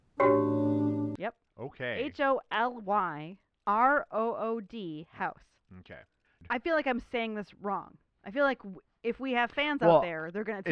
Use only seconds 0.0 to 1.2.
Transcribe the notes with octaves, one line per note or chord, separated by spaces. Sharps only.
A1 D4 F#4 G4 C#5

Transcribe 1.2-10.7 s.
Yep. Okay. H O L Y R O O D house. okay. I feel like I'm saying this wrong. I feel like w- if we have fans Well, out there, they're going to it-